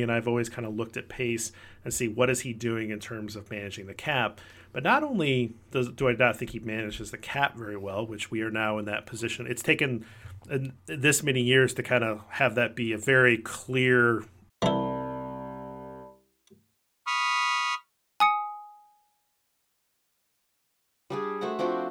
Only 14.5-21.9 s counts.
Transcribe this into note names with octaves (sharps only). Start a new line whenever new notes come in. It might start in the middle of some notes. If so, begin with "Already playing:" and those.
C2 E3 E4 D5 A5 B5 G7
B5 C#6 D#6 F6
G#5 D#6 C#7
G3 D4 G#4
A3 F#4 C5 F#5
F3 C4 D4 F#4